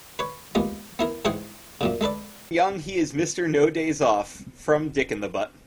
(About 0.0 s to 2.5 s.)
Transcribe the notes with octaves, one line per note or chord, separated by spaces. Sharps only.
B4 C#5
D#2 G#3 B3 F4
B3 E4 A#4
G#2 E3 G#4 C5 F#5 G5
F#2 A#2 C#3
G#3 A4 B4 D5